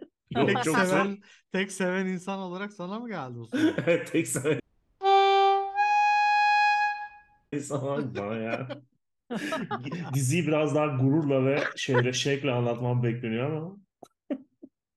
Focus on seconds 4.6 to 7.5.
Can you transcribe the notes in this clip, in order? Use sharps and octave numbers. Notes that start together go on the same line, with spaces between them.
G4
G#5